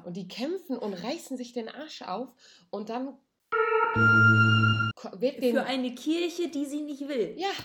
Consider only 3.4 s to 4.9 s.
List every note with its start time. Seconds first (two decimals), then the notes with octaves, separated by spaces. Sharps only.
3.52 A4 A#4
3.96 A2 F6